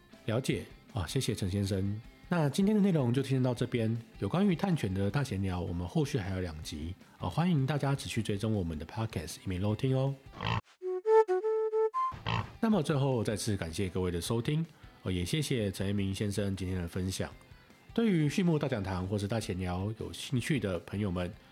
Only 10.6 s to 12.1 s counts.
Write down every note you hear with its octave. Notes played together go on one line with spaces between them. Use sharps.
F#4
A4
F#4
A4
A4
C6